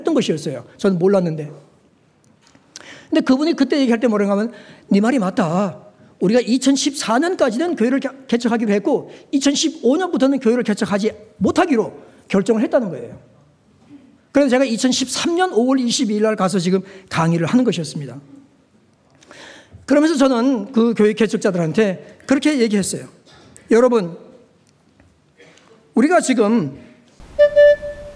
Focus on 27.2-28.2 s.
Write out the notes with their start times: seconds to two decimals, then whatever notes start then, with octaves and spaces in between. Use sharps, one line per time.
27.39 D5
27.56 D5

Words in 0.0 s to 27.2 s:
했던 것이었어요. 저는 몰랐는데. 근데 그분이 그때 얘기할 때 뭐라고 하면, 네 말이 맞다. 우리가 2014년까지는 교회를 개척하기로 했고, 2015년부터는 교회를 개척하지 못하기로 결정을 했다는 거예요. 그래서 제가 2013년 5월 22일 날 가서 지금 강의를 하는 것이었습니다. 그러면서 저는 그 교회 개척자들한테 그렇게 얘기했어요. 여러분, 우리가 지금